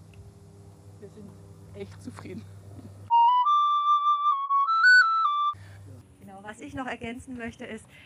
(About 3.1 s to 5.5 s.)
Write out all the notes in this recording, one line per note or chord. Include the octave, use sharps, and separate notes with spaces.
A#5
B5
D6
C#6
C#6
E6
F#6
E6
D6